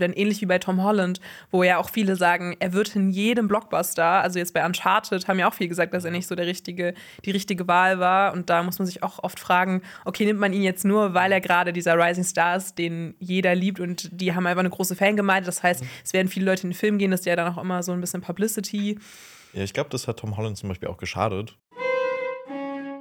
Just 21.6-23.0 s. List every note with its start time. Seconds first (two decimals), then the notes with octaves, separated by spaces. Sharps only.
21.75 B4 C5
22.47 C#4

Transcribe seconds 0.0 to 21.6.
werden, ähnlich wie bei Tom Holland, wo ja auch viele sagen, er wird in jedem Blockbuster, also jetzt bei Uncharted haben ja auch viele gesagt, dass er nicht so der richtige, die richtige Wahl war. Und da muss man sich auch oft fragen, okay, nimmt man ihn jetzt nur, weil er gerade dieser Rising Star ist, den jeder liebt und die haben einfach eine große Fangemeinde. Das heißt, es werden viele Leute in den Film gehen, das ist ja dann auch immer so ein bisschen Publicity. Ja, ich glaube, das hat Tom Holland zum Beispiel auch geschadet.